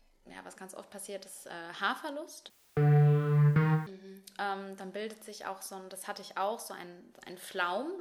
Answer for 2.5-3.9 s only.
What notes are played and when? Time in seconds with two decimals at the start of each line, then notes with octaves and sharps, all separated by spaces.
2.77 D3
3.56 D#3